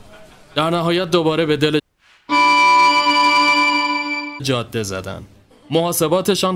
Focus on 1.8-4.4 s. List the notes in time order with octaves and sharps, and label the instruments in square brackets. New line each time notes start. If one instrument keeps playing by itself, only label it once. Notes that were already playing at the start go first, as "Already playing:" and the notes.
[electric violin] D4 D7 [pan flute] B5